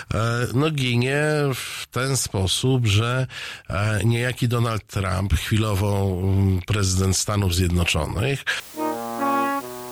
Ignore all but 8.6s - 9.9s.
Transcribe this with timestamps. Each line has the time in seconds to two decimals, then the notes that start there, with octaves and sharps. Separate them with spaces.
8.75 A#2 D#4
9.18 C#4
9.60 B2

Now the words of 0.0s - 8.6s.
no ginie w ten sposób, że niejaki Donald Trump, chwilowo mm, prezydent Stanów Zjednoczonych,